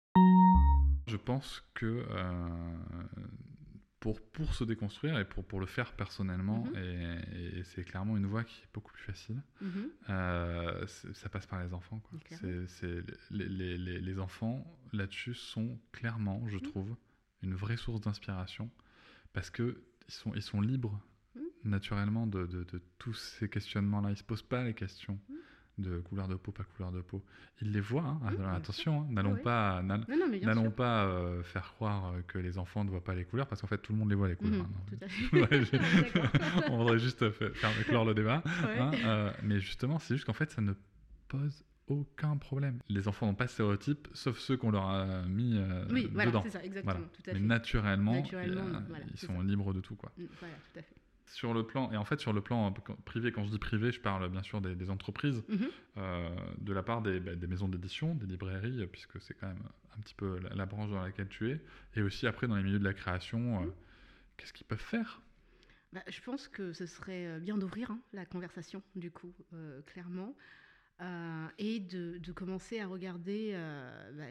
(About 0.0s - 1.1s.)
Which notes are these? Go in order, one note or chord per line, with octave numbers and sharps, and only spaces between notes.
F#3 A#5
C#2